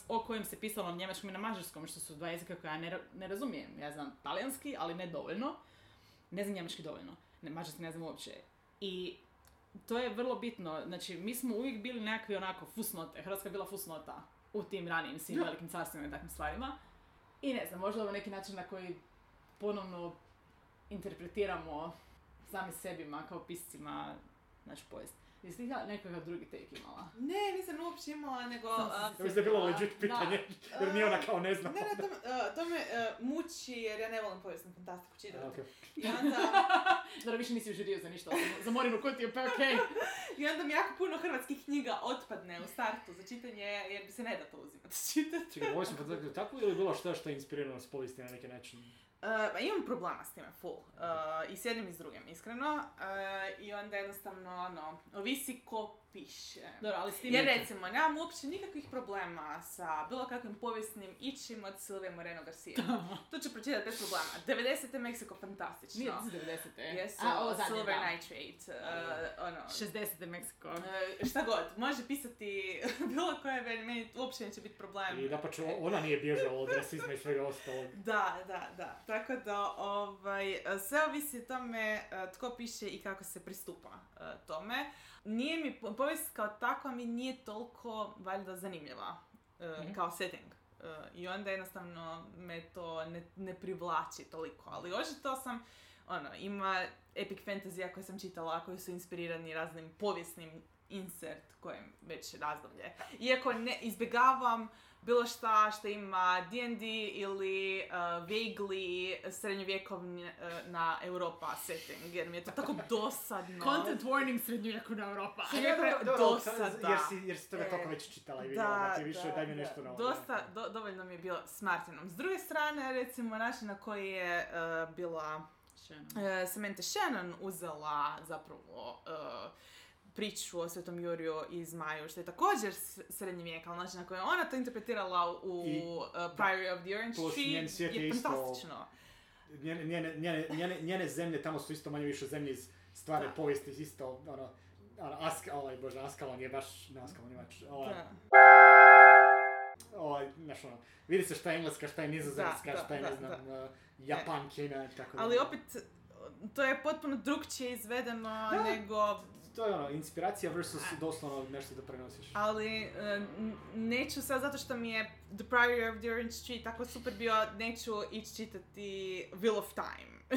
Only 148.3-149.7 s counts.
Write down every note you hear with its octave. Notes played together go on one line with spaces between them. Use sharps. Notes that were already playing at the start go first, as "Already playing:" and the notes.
G4 C5 E5 F5 G5 G#5